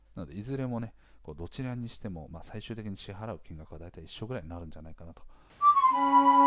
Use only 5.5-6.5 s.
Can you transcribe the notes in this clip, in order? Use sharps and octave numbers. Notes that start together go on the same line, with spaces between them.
D6
C#6
C6
C#4 B5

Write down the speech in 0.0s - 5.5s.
なので、いずれもね、こうどちらにしても、まあ、最終的に支払う金額は大体一緒ぐらいになるんじゃないかなと